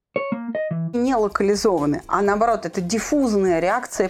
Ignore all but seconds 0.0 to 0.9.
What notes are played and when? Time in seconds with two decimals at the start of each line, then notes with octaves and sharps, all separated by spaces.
0.16 C#5
0.32 A#3
0.55 D#5
0.71 E3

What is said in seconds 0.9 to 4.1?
не локализованы, а наоборот, это диффузная реакция